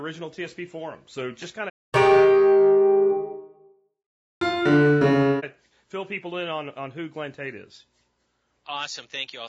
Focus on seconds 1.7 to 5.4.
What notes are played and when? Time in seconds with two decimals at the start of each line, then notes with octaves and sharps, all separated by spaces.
1.94 D#3 G#3 G4
4.41 F4
4.65 D3
5.01 C#3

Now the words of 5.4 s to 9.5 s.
of fill people in on, on who Glen Tate is. Awesome. Thank you. I'll